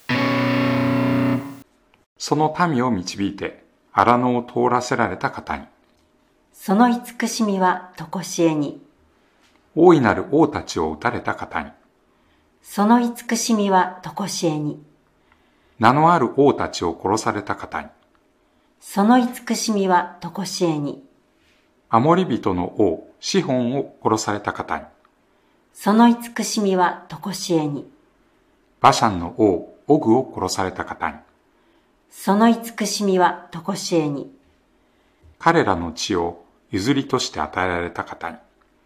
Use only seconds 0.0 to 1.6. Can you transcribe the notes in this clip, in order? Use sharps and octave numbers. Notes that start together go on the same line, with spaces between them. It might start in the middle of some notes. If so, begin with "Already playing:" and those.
B2 C#4